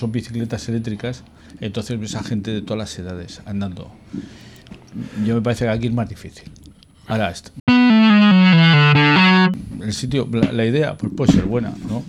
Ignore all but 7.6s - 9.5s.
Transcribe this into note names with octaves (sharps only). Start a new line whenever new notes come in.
B3
A3
G#3
F#3
E3
D3
D3
F#3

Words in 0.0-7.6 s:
son bicicletas eléctricas, entonces ves a gente de todas las edades andando. Yo me parece que aquí es más difícil. Ahora,